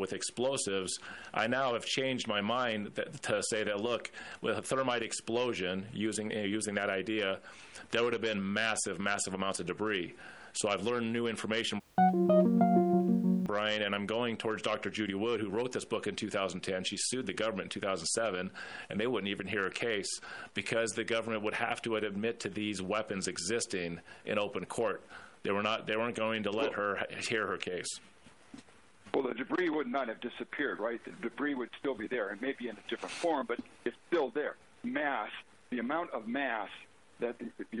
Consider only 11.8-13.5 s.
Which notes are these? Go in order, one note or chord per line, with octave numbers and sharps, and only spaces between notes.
F#3 F#5
F4
F#3 D#5
A#3
F#3 F5
F4
F#3
A#3
F#3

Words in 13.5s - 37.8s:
Brian, and I'm going towards Dr. Judy Wood, who wrote this book in 2010. She sued the government in 2007, and they wouldn't even hear her case because the government would have to admit to these weapons existing in open court. They were not. They weren't going to let her hear her case. Well, the debris would not have disappeared, right? The debris would still be there, and maybe in a different form, but it's still there. Mass, the amount of mass that the, the